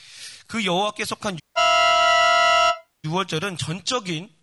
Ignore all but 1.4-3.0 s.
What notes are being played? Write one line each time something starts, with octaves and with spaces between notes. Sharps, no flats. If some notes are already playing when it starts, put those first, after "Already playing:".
E5 F5 B5 F6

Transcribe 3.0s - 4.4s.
유월절은 전적인